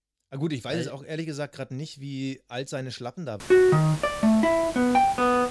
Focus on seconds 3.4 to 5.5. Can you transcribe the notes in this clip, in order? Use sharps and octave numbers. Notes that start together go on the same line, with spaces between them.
F#4
D#3
D5
A3
E4
B3
G5
B3